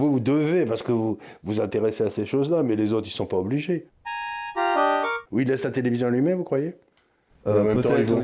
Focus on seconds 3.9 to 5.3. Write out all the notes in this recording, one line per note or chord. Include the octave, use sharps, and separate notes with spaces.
G#5 A#5
F4 G4 A#5
D4 G4 D#5
A#4 C#6 D6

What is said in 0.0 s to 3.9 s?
Vous, vous devez, parce que vous vous intéressez à ces choses-là, mais les autres, ils ne sont pas obligés.